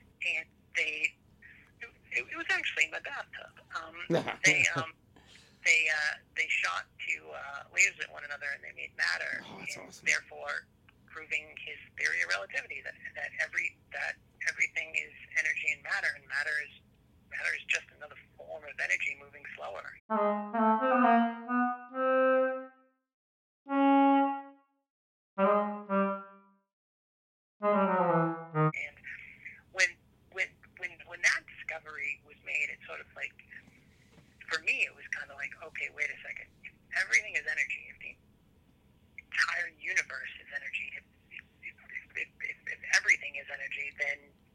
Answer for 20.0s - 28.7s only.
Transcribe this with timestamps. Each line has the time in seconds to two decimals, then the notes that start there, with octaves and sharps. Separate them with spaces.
20.10 A3
20.15 G#3
20.53 A#3
20.59 A3
20.81 C4
20.93 B3
21.03 A#3
21.48 B3
21.92 C4
23.68 C#4
25.38 G3
25.45 G#3
25.89 G3
27.63 G#3
27.74 G3
27.86 F#3
27.98 F3
28.09 E3
28.54 D#3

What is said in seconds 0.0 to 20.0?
And they it, it was actually in my bathtub. Um, they um, they uh, they shot two uh, lasers at one another and they made matter, Oh, that's and awesome. therefore proving his theory of relativity that that every that everything is energy and matter, and matter is matter is just another form of energy moving slower.